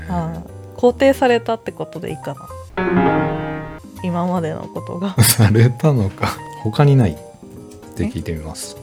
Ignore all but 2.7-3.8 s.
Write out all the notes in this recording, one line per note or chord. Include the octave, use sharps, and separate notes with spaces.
F#3
F3
C#3
D#3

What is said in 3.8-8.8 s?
今までのことが。されたのか。他にないって聞いてみます。